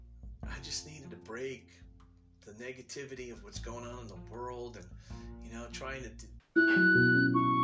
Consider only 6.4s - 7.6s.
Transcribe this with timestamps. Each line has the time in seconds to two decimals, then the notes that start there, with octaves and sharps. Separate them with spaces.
6.56 E4 F#6
6.76 F#3
6.95 B2
7.14 C#4
7.34 E4 C#6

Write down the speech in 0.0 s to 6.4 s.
I just needed a break. The negativity of what's going on in the world, and you know, trying to